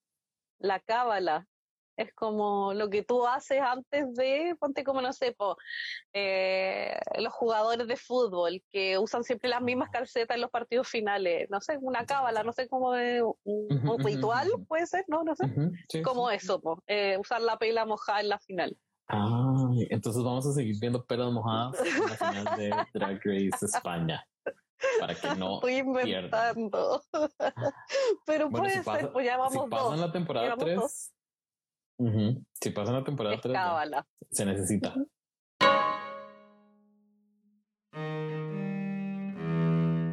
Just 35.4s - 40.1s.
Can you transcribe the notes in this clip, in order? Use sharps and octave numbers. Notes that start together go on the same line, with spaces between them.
G#3 C#5
D#3
G3
E2